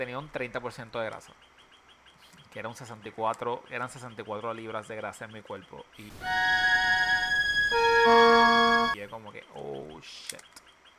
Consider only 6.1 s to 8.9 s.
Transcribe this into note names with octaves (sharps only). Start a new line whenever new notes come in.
F#5 A#5 G#6
A#4 G#5
A#3 C#6